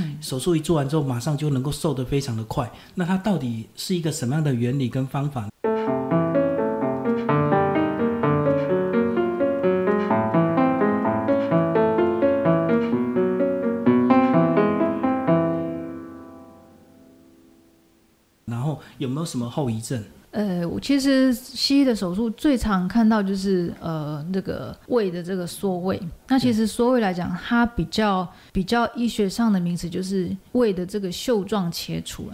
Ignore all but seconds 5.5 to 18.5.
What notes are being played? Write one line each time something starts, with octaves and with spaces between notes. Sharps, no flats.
A3
C3
E3
C#4
A3
C3
A#3
D3
G3
D#4
A#3
D3
C#4
F#3
A#3
F4
C#4
F#3
G#3
A2
E3
C4
G#3
A2
C#4
E3
A3
F4
C#4
E3
A#3
B2
F#3
C#4
A#3
B2
C4
E3
G#3
E4
C4
E3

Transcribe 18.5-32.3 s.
然后有没有什么后遗症？呃，我其实西医的手术最常看到就是呃那个胃的这个缩胃。那其实缩胃来讲，它比较比较医学上的名词就是胃的这个袖状切除。